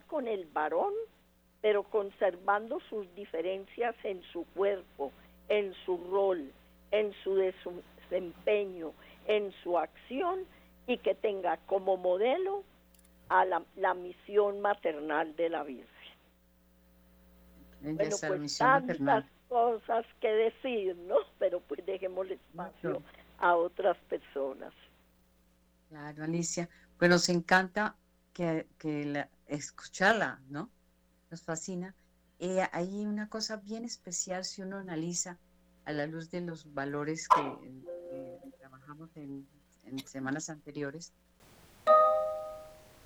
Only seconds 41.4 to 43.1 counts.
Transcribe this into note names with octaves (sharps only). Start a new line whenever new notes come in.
C5 D#5 G5 D#6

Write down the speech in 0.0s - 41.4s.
con el varón, pero conservando sus diferencias en su cuerpo, en su rol, en su desempeño, en su acción y que tenga como modelo a la, misión maternal de la Virgen. bueno, pues tantas cosas que decir, ¿no? Pero pues dejemos espacio a otras personas. Claro, Alicia. Pues nos encanta que, que escucharla, ¿no? Nos fascina. Eh, hay una cosa bien especial si uno analiza a la luz de los valores que, trabajamos en, en semanas anteriores,